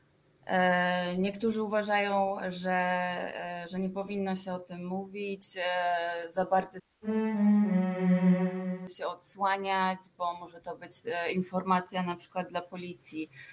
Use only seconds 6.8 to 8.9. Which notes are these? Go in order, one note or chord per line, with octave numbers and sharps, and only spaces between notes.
A3
G#3
F#3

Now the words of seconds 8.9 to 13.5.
się odsłaniać, bo może to być informacja na przykład dla policji,